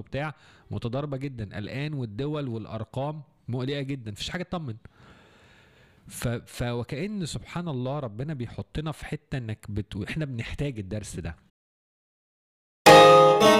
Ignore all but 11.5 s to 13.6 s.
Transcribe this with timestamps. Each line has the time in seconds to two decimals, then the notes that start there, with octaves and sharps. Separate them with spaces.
12.86 D#3 F3 G#4 D#5
13.41 A3 D#4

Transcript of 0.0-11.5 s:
وبتاع متضاربة جدا قلقان والدول والأرقام مقلقة جدا مفيش حاجة تطمن. ف... ف وكأن سبحان الله ربنا بيحطنا في حتة إنك بت... إحنا بنحتاج الدرس ده.